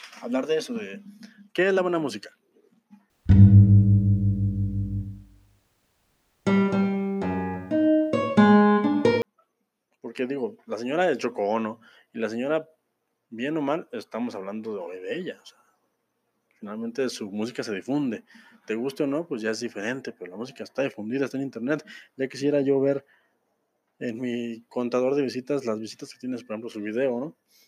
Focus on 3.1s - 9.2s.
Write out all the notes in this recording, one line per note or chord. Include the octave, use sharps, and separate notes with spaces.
G#1 G2
G3
G3
F#2
D#4
C#5
G#3
D4
A#4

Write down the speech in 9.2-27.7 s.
Porque digo, la señora es Yoko Ono y la señora, bien o mal, estamos hablando de, de ella. Finalmente su música se difunde. Te guste o no, pues ya es diferente, pero la música está difundida, está en internet. Ya quisiera yo ver en mi contador de visitas las visitas que tienes, por ejemplo, su video, ¿no?